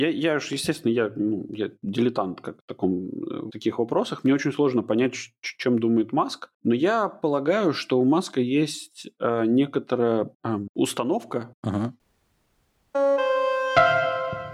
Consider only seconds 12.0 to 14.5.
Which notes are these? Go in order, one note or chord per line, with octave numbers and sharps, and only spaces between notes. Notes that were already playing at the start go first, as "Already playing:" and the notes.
C#4
C5
E5 F5